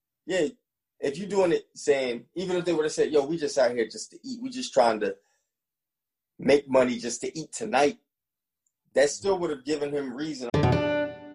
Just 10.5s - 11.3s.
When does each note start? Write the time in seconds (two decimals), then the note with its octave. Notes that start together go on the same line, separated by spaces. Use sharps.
10.54 D3
10.63 B2
10.72 D4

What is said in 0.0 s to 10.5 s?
yeah, if you're doing it saying, even if they would have said, yo, we just out here just to eat, we just trying to make money just to eat tonight, that still would have given him reason.